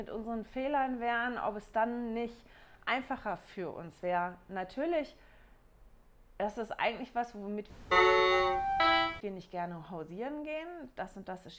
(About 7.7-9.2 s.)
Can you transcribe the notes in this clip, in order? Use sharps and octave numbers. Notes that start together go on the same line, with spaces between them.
F#3 A4
G5
E4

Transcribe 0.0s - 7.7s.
mit unseren Fehlern wären, ob es dann nicht einfacher für uns wäre. Natürlich, das ist eigentlich was, womit